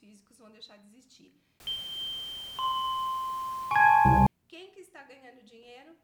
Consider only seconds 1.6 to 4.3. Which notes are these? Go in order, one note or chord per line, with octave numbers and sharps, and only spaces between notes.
G7
C6
G#5 A5 C#6 G#6
C2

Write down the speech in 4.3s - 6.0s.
Quem que está ganhando dinheiro?